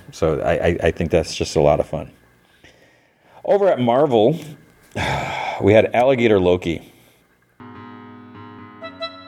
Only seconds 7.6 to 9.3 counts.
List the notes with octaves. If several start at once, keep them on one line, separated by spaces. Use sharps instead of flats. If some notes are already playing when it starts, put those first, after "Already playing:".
Already playing: G#2 B2
G#2
G#2
G#2
F#2 E5
E5